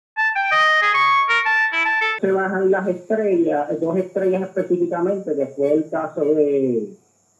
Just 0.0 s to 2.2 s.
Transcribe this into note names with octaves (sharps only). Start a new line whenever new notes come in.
A5
G5
D#5
G#4
C#6
A#4
A5
E4
A5
A4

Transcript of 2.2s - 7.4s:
se bajan las estrellas, dos estrellas específicamente, que fue el caso de